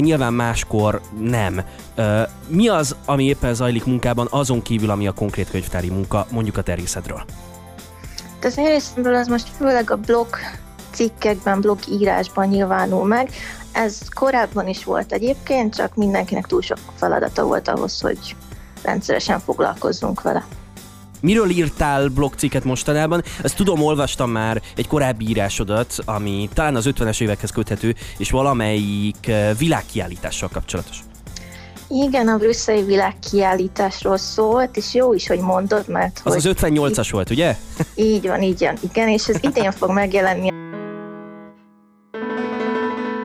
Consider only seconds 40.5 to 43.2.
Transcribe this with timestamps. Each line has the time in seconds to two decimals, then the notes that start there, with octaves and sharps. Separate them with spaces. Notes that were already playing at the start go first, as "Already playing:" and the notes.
Already playing: E3
40.73 G#3
42.14 A3
42.22 B3
42.30 A3
42.37 B3
42.44 A3
42.52 B3
42.60 A3
42.67 B3
42.75 A3
42.83 B3
42.90 A3
42.97 B3
43.05 A3